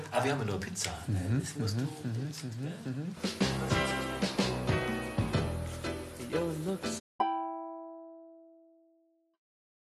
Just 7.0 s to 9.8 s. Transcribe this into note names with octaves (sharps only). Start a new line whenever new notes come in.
E4 G5 B5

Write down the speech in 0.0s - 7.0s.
Ah, wir haben ja nur Pizza. Das musst du. Your looks